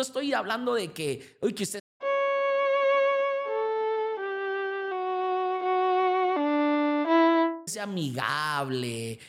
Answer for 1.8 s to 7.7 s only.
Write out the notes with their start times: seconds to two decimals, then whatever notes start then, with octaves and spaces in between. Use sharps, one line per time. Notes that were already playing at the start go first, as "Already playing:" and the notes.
2.03 C#5
3.47 A4
4.19 G4
4.91 F#4
5.63 F#4
6.36 D4
7.07 E4